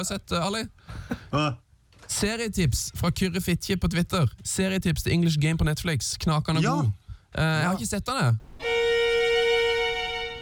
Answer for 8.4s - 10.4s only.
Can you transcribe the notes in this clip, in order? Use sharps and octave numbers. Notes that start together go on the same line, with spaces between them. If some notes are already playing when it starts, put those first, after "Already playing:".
A#4 F#5